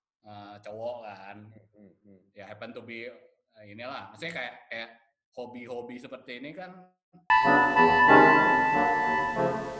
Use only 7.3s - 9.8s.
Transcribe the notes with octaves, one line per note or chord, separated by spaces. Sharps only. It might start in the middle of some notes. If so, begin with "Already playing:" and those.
Already playing: A5 B5
C#3 F#3 B3 D4
E2 A5 B5
C3 D#3 G#3 C#4 A5 B5
F2
D3 F#3 A#3
D#2
C#3 F3 A3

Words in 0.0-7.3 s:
eh, cowok kan. Hmm, hmm. Ya happen to be eh, inilah. Maksudnya kayak kayak hobi-hobi seperti ini kan